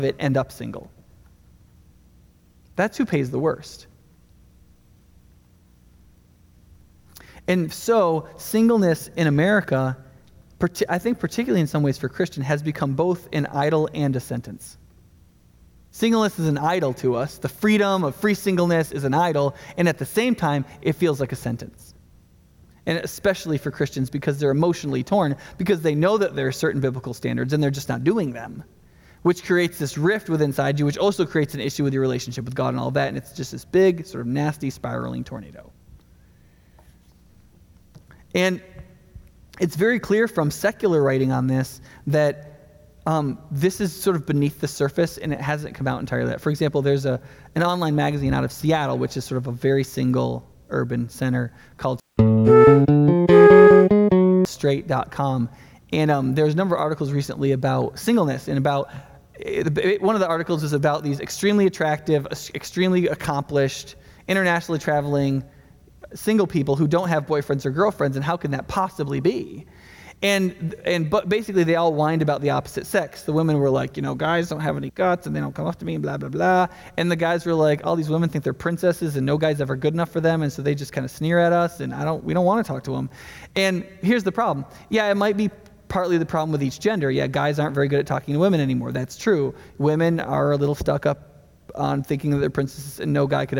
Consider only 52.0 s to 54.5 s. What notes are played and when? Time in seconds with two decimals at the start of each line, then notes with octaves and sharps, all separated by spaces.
52.19 A2
52.46 B2 A4
52.67 C#3
52.88 D3
53.08 F3
53.29 F3 G#4
53.50 F#3
53.70 F#3
53.91 G#3
54.11 F#3